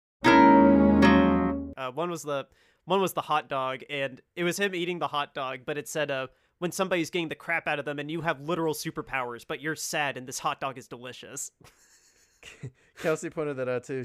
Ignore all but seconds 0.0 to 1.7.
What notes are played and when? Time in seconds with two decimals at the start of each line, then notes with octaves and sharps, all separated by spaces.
0.24 D#2 G#3 C#4 D#4 E4 A#4
1.02 F3 F#3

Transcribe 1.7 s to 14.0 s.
Uh, one was the one was the hot dog, and it was him eating the hot dog, but it said, uh, when somebody's getting the crap out of them, and you have literal superpowers, but you're sad, and this hot dog is delicious. Kelsey pointed that out too.